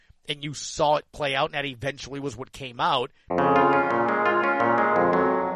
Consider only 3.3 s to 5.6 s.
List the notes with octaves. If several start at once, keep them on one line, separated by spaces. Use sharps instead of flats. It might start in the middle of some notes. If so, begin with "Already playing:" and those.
Already playing: F2
C#3
F4
C#4
A#2
G#3
F4
C#4
A#2
G#3
F2
F#3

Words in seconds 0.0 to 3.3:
and you saw it play out and that eventually was what came out.